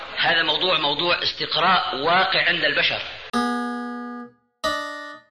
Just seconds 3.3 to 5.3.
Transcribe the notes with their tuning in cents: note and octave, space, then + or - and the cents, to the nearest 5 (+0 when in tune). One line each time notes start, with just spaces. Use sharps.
B3 -30 G#4 +0
D4 +0 D#5 +0 B5 +0